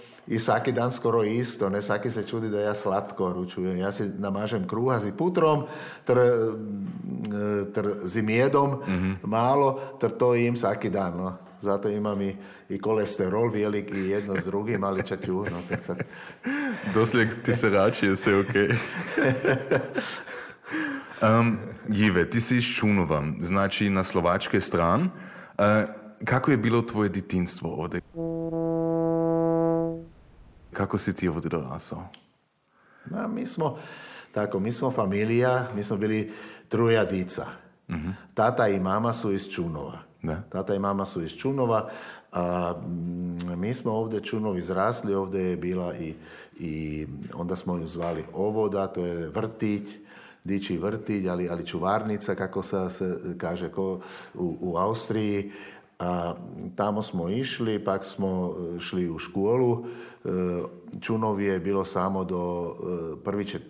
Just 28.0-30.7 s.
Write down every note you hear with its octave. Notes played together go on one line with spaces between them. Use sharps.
E3
E3